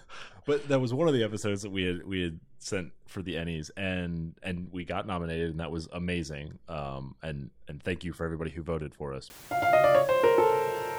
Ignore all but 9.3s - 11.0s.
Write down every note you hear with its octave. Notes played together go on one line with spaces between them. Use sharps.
F5
F5
D#5
D5
C#5
C5
A#4
A4